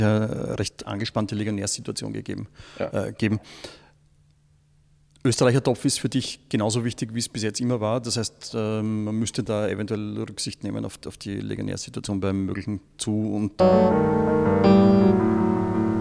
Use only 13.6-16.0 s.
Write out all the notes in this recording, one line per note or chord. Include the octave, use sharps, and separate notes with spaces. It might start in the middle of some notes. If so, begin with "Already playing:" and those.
Already playing: G2 F#3 D#4
A3
D#3
A3
D#3
G2
A2 G3
A2
F#3
A2
F#3
A2
A2